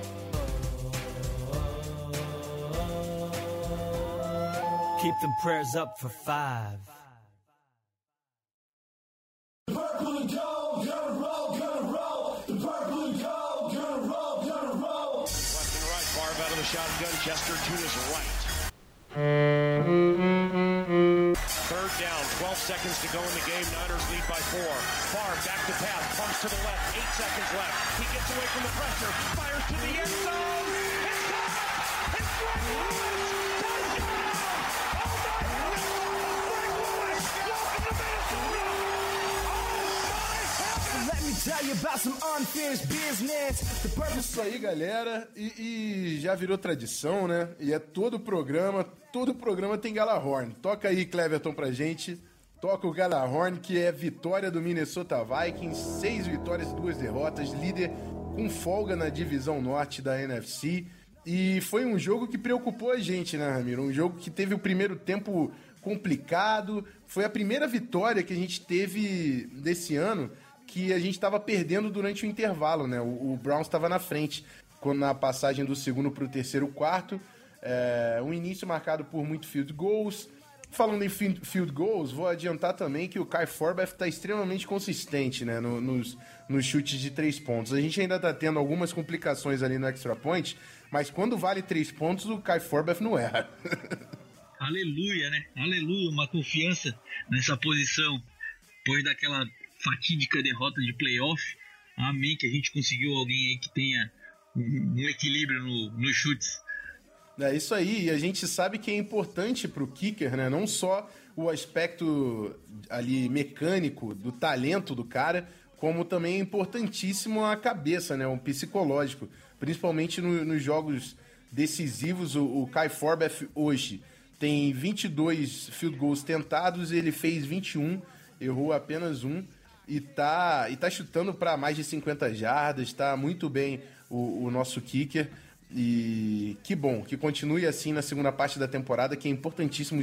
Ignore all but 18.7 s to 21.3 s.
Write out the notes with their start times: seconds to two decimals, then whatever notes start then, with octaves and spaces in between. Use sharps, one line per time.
19.13 D3
19.84 F3
20.19 F#3
20.54 F#3
20.89 F3